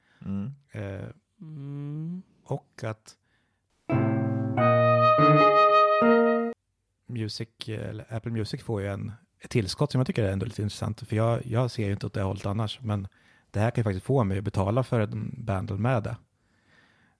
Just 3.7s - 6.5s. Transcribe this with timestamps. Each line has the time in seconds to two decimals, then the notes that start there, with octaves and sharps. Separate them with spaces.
3.90 A2 C3 E4
4.57 A#2 D#5 F#5
5.18 D3 D#3
5.41 G#4
6.02 A#3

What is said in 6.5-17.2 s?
Music, eller Apple Music får ju en, ett tillskott som jag tycker är ändå lite intressant. För jag, jag ser ju inte åt det hållet annars. Men det här kan ju faktiskt få mig att betala för en bundle med det.